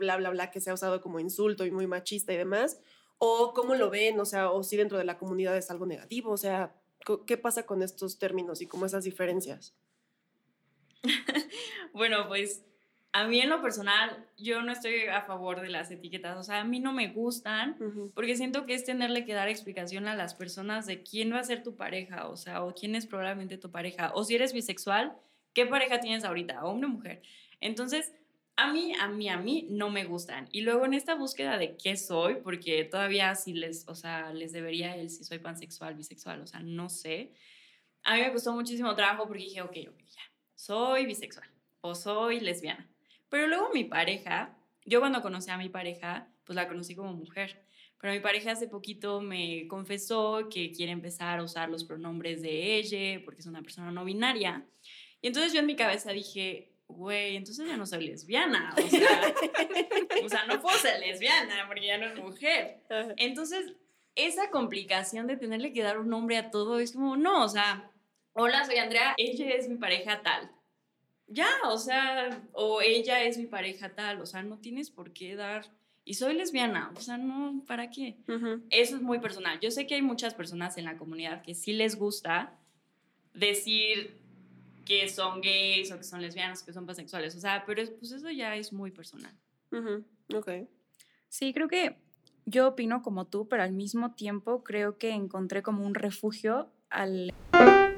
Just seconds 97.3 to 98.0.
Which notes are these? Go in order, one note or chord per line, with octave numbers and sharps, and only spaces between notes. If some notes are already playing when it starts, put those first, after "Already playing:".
F4
B3
G4